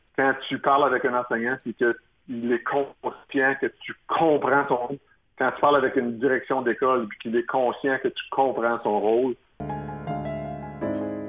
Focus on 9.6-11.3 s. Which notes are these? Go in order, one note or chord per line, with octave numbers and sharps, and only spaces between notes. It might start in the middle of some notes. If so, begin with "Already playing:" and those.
Already playing: D2 D3 G#3 F5
G#5
G#5
D2 D3 G#3 F5
E5
F5
G#5
G#2 G#3 C4 E4 D5
G#4